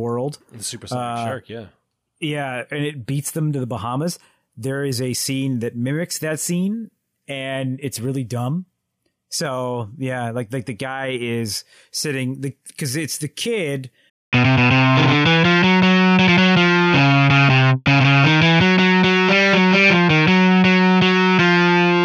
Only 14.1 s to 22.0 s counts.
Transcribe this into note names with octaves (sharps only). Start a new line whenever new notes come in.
B2
C3
B2
C3
D#3
D3
E3
F3
F#3
F#3
F#3
F3
F#3
F3
C#3
C#3
C3
C#3
C3
C#3
D#3
E3
F#3
F#3
F#3
G3
F#3
G3
F3
D#3
F#3
F#3
F#3
F3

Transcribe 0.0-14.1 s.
world. The supersonic shark. Yeah. Yeah, and it beats them to the Bahamas. There is a scene that mimics that scene and it's really dumb. So, yeah, like like the guy is sitting the cuz it's the kid